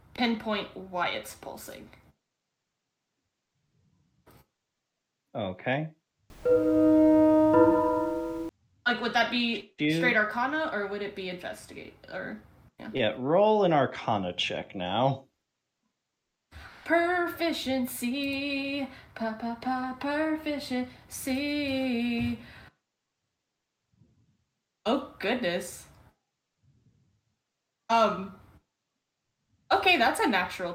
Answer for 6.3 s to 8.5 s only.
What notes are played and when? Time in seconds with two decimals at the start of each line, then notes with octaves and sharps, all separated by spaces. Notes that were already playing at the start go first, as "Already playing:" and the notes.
6.45 D#4 B4
7.54 E4 B4 B5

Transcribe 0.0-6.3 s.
pinpoint why it's pulsing. Okay.